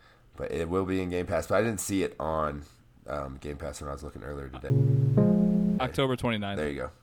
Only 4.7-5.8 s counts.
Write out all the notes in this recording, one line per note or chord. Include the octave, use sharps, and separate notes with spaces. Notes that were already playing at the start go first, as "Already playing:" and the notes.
Already playing: A#2 C#3
F3 G#3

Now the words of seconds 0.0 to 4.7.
But it will be in Game Pass. But I didn't see it on um, Game Pass when I was looking earlier today.